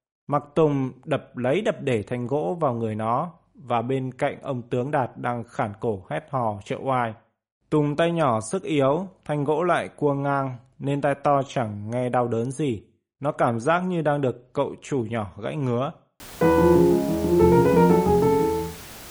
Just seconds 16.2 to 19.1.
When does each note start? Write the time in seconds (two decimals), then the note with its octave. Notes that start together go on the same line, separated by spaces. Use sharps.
16.41 E2 B4
16.58 F3
16.75 C#3
16.90 G#3
17.08 E2
17.24 F3
17.39 F1 A4
17.52 A#4
17.56 C#3
17.65 B4
17.72 F2 A#4
17.90 F#3 A4
18.05 F1 G#4
18.22 C#3 A4
18.39 E2